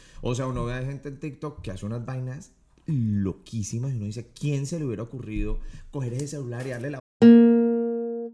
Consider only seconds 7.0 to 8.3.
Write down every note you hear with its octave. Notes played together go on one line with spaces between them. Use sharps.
A#3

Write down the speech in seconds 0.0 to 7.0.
o sea, uno ve a gente en TikTok que hace unas vainas loquísimas y uno dice, ¿quién se le hubiera ocurrido coger ese celular y darle la